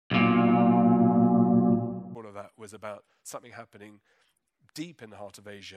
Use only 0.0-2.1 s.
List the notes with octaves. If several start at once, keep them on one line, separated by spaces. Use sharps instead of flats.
B1 A#2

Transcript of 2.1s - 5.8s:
all of that was about something happening deep in the heart of Asia.